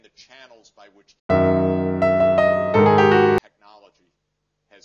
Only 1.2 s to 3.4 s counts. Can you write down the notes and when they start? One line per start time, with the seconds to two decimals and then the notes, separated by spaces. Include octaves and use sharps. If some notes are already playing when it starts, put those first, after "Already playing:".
1.29 F#2 D#3 E5
2.02 E5
2.20 E5
2.38 D#5
2.74 G#2 D#3 A4
2.86 G#4
2.98 G4
3.11 F#4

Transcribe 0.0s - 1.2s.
the channels by which